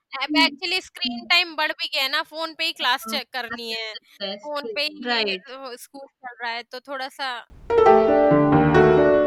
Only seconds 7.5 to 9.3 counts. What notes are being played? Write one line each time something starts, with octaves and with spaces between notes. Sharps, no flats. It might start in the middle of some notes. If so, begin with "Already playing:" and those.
A#4
A4
A3 G4
D4
D3
D#2
A3 F#4
D4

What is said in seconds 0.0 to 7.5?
अब एक्चुअली स्क्रीन टाइम बढ़ भी गया है ना फ़ोन पे ही क्लास चेक करनी है। फ़ोन पे ही स्कूल चल रहा है तो थोड़ा सा